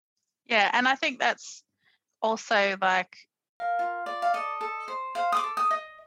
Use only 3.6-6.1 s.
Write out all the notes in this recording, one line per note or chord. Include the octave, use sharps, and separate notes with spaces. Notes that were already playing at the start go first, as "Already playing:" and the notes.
Already playing: A#4 F5
F4
D5
F5
A4 D#5
A4
C5
C5 F5
D#6
D6
A4
D#6
D#5